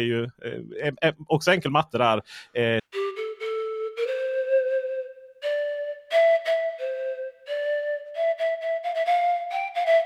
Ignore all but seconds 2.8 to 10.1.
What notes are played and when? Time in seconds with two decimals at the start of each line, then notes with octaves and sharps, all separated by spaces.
2.93 G4
3.16 A4
3.39 A4
3.96 A#4
4.06 C5
5.42 D5
6.11 E5
6.45 E5
6.79 C5
7.47 D5
8.15 E5
8.38 E5
8.60 E5
8.83 F5
8.94 E5
9.05 F5
9.51 G5
9.74 F5
9.85 E5